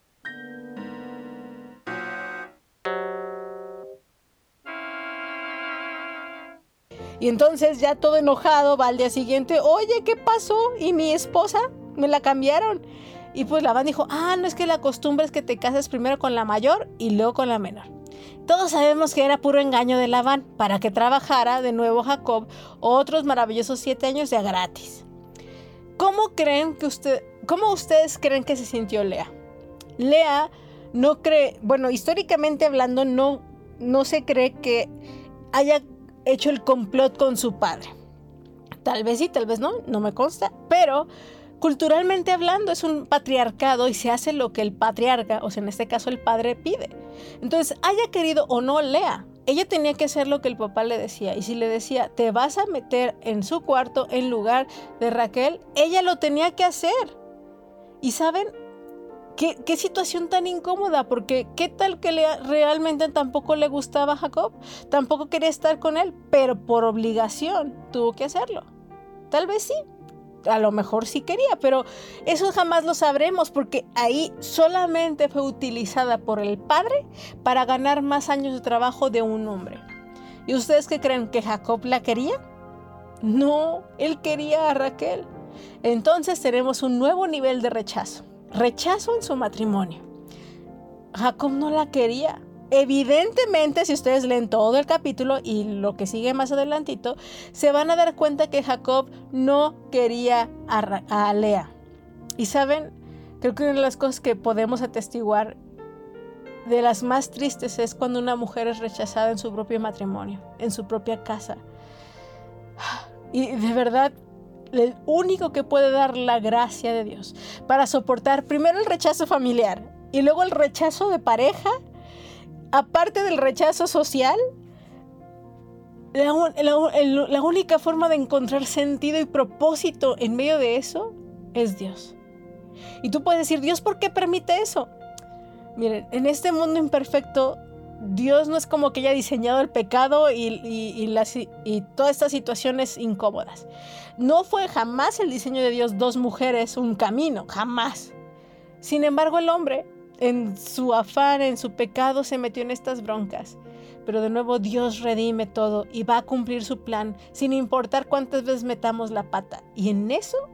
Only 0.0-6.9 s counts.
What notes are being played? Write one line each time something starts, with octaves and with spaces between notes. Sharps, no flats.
D3 A#3 B3 G6 A#6
G#2
B1 A#2 F#3 C5 F#5 D#6
F#3 G4 C5 D#5
C4 C#4 E4 F5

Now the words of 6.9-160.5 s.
Y entonces ya todo enojado va al día siguiente, oye, ¿qué pasó? ¿Y mi esposa? Me la cambiaron. Y pues Labán dijo, ah, no es que la costumbre es que te cases primero con la mayor y luego con la menor. Todos sabemos que era puro engaño de Labán para que trabajara de nuevo Jacob otros maravillosos siete años ya gratis. ¿Cómo creen que usted, cómo ustedes creen que se sintió Lea? Lea no cree, bueno, históricamente hablando, no, no se cree que haya hecho el complot con su padre. Tal vez sí, tal vez no, no me consta, pero culturalmente hablando es un patriarcado y se hace lo que el patriarca, o sea, en este caso el padre, pide. Entonces, haya querido o no, lea. Ella tenía que hacer lo que el papá le decía. Y si le decía, te vas a meter en su cuarto en lugar de Raquel, ella lo tenía que hacer. Y saben, ¿Qué, situación tan incómoda, porque qué tal que realmente tampoco le gustaba a Jacob, tampoco quería estar con él, pero por obligación tuvo que hacerlo. Tal vez sí, a lo mejor sí quería, pero eso jamás lo sabremos porque ahí solamente fue utilizada por el padre para ganar más años de trabajo de un hombre. ¿Y ustedes qué creen que Jacob la quería? No, él quería a Raquel. Entonces tenemos un nuevo nivel de rechazo rechazo en su matrimonio. Jacob no la quería. Evidentemente, si ustedes leen todo el capítulo y lo que sigue más adelantito, se van a dar cuenta que Jacob no quería a, Lea. Y saben, creo que una de las cosas que podemos atestiguar de las más tristes es cuando una mujer es rechazada en su propio matrimonio, en su propia casa. Y de verdad, el único que puede dar la gracia de Dios para soportar primero el rechazo familiar y luego el rechazo de pareja, aparte del rechazo social, la, única forma de encontrar sentido y propósito en medio de eso es Dios. Y tú puedes decir, Dios, ¿por qué permite eso? Miren, en este mundo imperfecto Dios no es como que haya diseñado el pecado y, las, y, todas estas situaciones incómodas. No fue jamás el diseño de Dios dos mujeres, un camino, jamás. Sin embargo, el hombre, en su afán, en su pecado, se metió en estas broncas. Pero de nuevo Dios redime todo y va a cumplir su plan sin importar cuántas veces metamos la pata. Y en eso